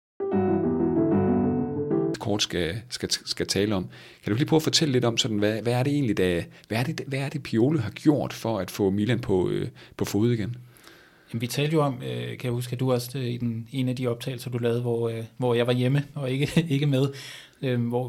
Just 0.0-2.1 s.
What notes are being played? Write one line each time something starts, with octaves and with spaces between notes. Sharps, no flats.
G4
G2 F#4
E3
E2 G4
E3 F#4
D3 E4
G2 F#4
E2
D3
D3
D3
E3 G4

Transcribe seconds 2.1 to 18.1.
kort skal, skal, skal tale om. Kan du lige prøve at fortælle lidt om, sådan, hvad, hvad er det egentlig, der, hvad er det, hvad er det Pioli har gjort for at få Milan på, øh, på fod igen? Jamen, vi talte jo om, øh, kan jeg huske, at du også øh, i den, en af de optagelser, du lavede, hvor, øh, hvor jeg var hjemme og ikke, ikke med, øh, hvor